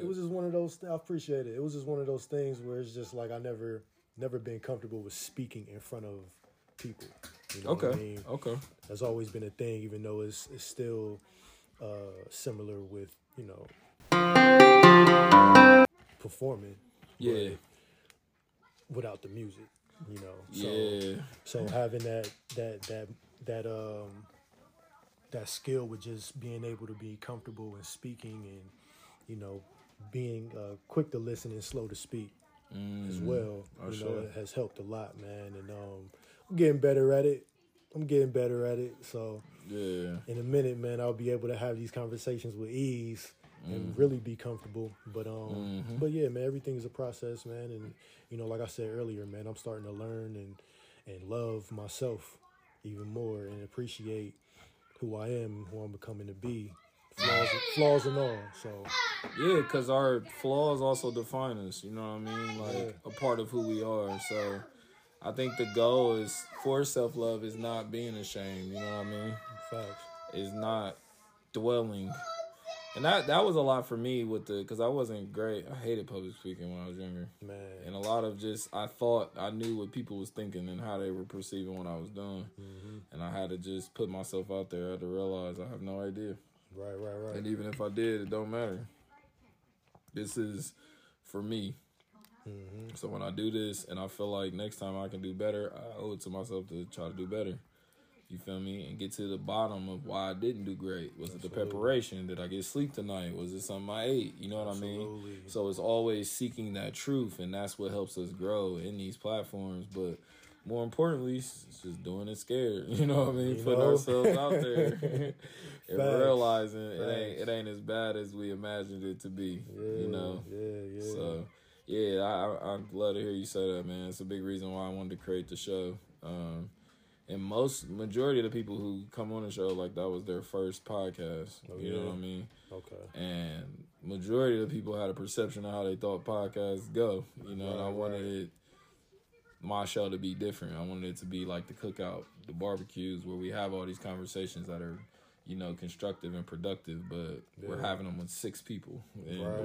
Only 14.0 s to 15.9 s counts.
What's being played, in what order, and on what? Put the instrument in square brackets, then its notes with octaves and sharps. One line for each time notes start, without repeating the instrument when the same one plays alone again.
[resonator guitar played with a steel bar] F3
C4
G4
F3
F3
G2
C4